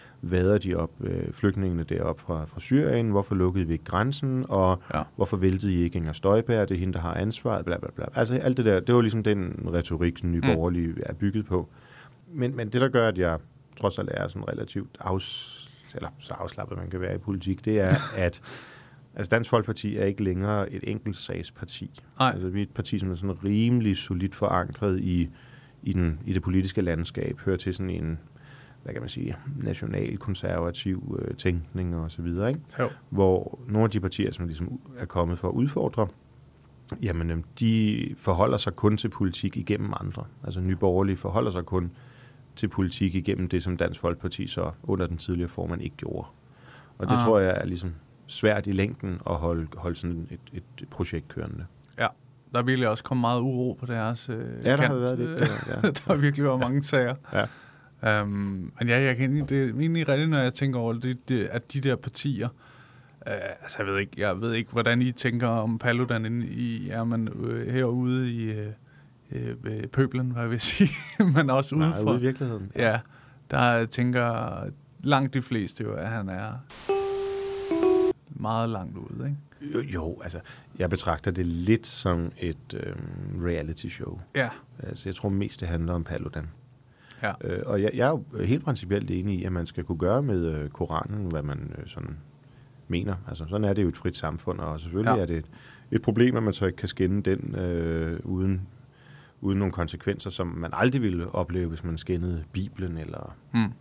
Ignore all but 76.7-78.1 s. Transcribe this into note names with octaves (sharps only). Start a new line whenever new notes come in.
G4
E4
F#4